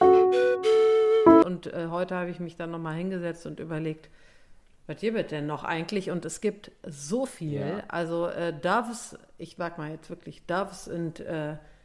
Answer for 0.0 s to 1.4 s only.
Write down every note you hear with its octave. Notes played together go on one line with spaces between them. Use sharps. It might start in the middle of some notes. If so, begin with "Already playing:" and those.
F#4 A4
B4
A4
E4